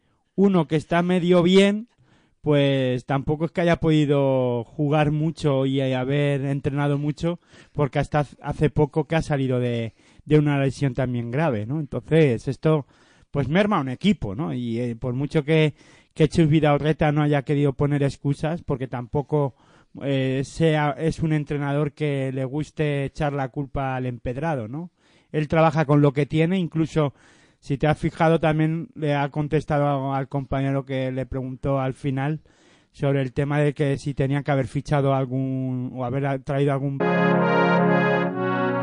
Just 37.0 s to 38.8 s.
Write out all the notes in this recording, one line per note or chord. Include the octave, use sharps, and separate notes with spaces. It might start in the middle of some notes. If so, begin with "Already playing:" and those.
Already playing: C#3 F3 G#3 G#4
A#4
G#4
B2 F#3 C#4 F#4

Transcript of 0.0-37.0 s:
uno que está medio bien, pues tampoco es que haya podido jugar mucho y haber entrenado mucho, porque hasta hace poco que ha salido de, de una lesión también grave, ¿no? Entonces, esto, pues merma un equipo, ¿no? Y eh, por mucho que, que Chus Vidaurreta no haya querido poner excusas, porque tampoco eh, sea, es un entrenador que le guste echar la culpa al empedrado, ¿no? Él trabaja con lo que tiene, incluso si te has fijado también le ha contestado al compañero que le preguntó al final sobre el tema de que si tenía que haber fichado algún o haber traído algún